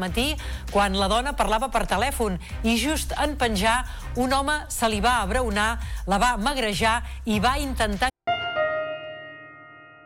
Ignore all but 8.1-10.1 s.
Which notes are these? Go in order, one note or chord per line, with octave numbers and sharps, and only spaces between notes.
F5
D#5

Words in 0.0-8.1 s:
matí quan la dona parlava per telèfon i just en penjar un home se li va abraonar, la va magrejar i va intentar